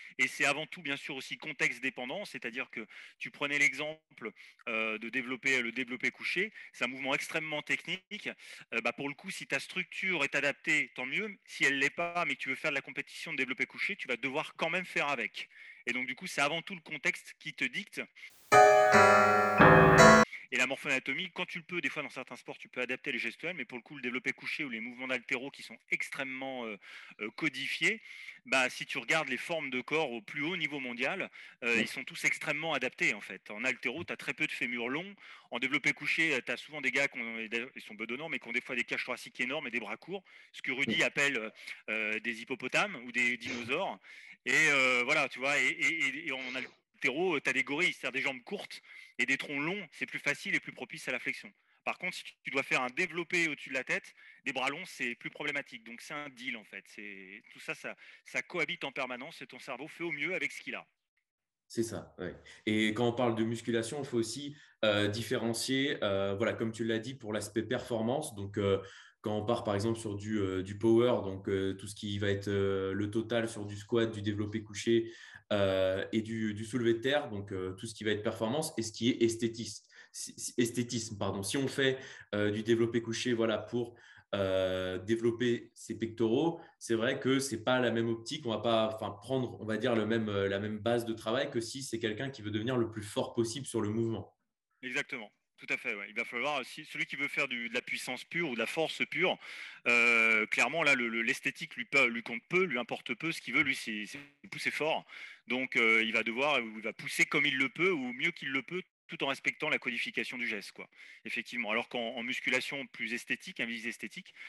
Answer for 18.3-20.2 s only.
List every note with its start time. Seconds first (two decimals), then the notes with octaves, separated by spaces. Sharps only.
18.52 G#4 D5 D#5 F#5
18.92 G#2 G3
19.58 A1 D2 D#7
19.98 A3 B4 F5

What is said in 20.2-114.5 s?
Et la morphoanatomie, quand tu le peux, des fois dans certains sports, tu peux adapter les gestuels, mais pour le coup, le développé couché ou les mouvements d'altéro qui sont extrêmement euh, euh, codifiés, bah, si tu regardes les formes de corps au plus haut niveau mondial, euh, ils sont tous extrêmement adaptés en fait. En altéro, tu as très peu de fémurs longs. En développé couché, tu as souvent des gars qui ont, ils sont bedonnants, mais qui ont des fois des cages thoraciques énormes et des bras courts, ce que Rudy appelle euh, des hippopotames ou des dinosaures. Et voilà, tu vois, et, et, et en altéro, tu as des gorilles, c'est-à-dire des jambes courtes et des troncs longs, c'est plus facile et plus propice à la flexion. Par contre, si tu dois faire un développé au-dessus de la tête, des bras longs, c'est plus problématique. Donc c'est un deal en fait. C'est tout ça, ça, cohabite en permanence et ton cerveau fait au mieux avec ce qu'il a. C'est ça. Et quand on parle de musculation, il faut aussi euh, différencier, euh, voilà, comme tu l'as dit, pour l'aspect performance. Donc, euh, quand on part par exemple sur du, euh, power, donc euh, tout ce qui va être euh, le total sur du squat, du développé couché et du, soulevé de terre, donc tout ce qui va être performance et ce qui est esthétisme. Esthétisme pardon. Si on fait du développé couché voilà, pour développer ses pectoraux, c'est vrai que c'est pas la même optique. On va pas prendre, dire, le même, la même base de travail que si c'est quelqu'un qui veut devenir le plus fort possible sur le mouvement. Exactement. Tout à fait. Il va falloir, si celui qui veut faire de la puissance pure ou de la force pure, euh, clairement là, le- le- l'esthétique lui, compte peu, lui importe peu. Ce qu'il veut, lui, c'est pousser fort. Donc, euh, il va devoir, il va pousser comme il le peut ou mieux qu'il le peut, tout en respectant la codification du geste, quoi. Effectivement. Alors qu'en en musculation plus esthétique, un vise esthétique,